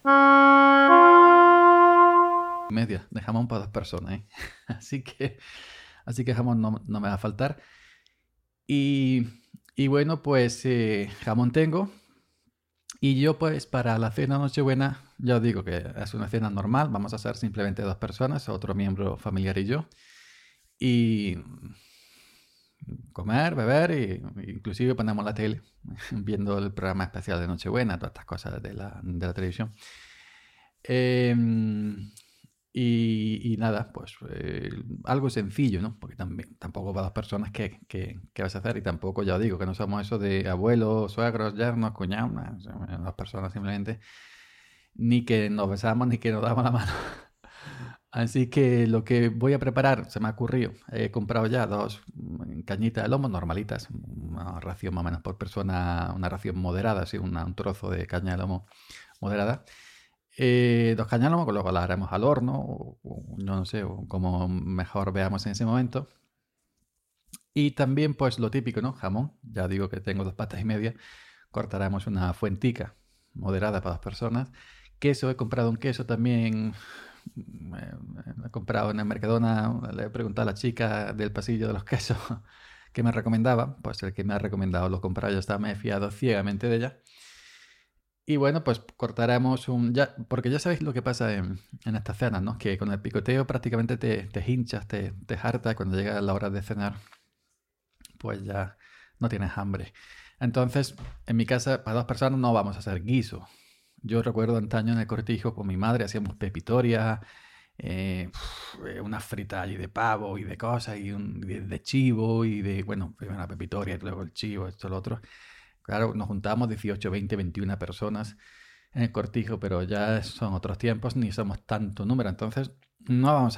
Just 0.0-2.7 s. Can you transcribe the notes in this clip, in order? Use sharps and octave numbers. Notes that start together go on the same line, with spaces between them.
C#4
F4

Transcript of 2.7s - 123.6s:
media de jamón para dos personas. ¿eh? Así que así que jamón no, me va a faltar. Y, bueno, pues eh, jamón tengo. Y yo pues para la cena Nochebuena, ya digo que es una cena normal, vamos a ser simplemente dos personas, otro miembro familiar y yo. y comer, beber e inclusive ponemos la tele viendo el programa especial de Nochebuena, todas estas cosas de la, de la televisión. Em, y, nada, pues eh, algo sencillo, ¿no? Porque también, tampoco para dos personas que, que, vas a hacer y tampoco, ya digo, que no somos eso de abuelos, suegros, yernos, cuñados, dos personas simplemente, ni que nos besamos ni que nos damos la mano. Así que lo que voy a preparar, se me ha ocurrido, he comprado ya dos cañitas de lomo normalitas, una ración más o menos por persona, una ración moderada, así un trozo de caña de lomo moderada. Eh, dos cañas luego las haremos al horno, o, no sé, como mejor veamos en ese momento. Y también, pues lo típico, ¿no? Jamón, ya digo que tengo dos patas y media, cortaremos una fuentica moderada para dos personas. Queso, he comprado un queso también me, he comprado en el Mercadona, le he preguntado a la chica del pasillo de los quesos que me recomendaba, pues el que me ha recomendado lo comprado, ya está, me he fiado ciegamente de ella. Y bueno, pues cortaremos un... Ya, porque ya sabéis lo que pasa en, en estas cenas, ¿no? Que con el picoteo prácticamente te, te hinchas, te, te harta cuando llega la hora de cenar, pues ya no tienes hambre. Entonces, en mi casa, para dos personas no vamos a hacer guiso. Yo recuerdo antaño en el cortijo con mi madre hacíamos pepitoria, eh, una frita allí de pavo y de cosas, y un, de, chivo y de, bueno, primero la pepitoria y luego el chivo, esto, lo otro. Claro, nos juntamos 18, 20, 21 personas en el cortijo, pero ya son otros tiempos, ni somos tanto número, entonces no vamos